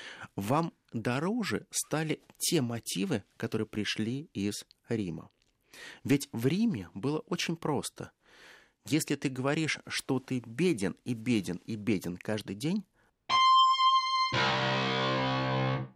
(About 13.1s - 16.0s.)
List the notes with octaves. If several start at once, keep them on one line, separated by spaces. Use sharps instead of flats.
C6
C2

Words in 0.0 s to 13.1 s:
вам дороже стали те мотивы, которые пришли из Рима. Ведь в Риме было очень просто. Если ты говоришь, что ты беден и беден и беден каждый день,